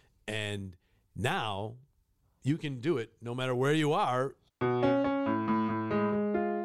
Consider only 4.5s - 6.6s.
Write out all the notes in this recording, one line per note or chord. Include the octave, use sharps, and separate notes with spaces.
B2
C#4
C#4
A2
A2
A2
G#3
G#3
F4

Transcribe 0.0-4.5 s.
and now you can do it no matter where you are.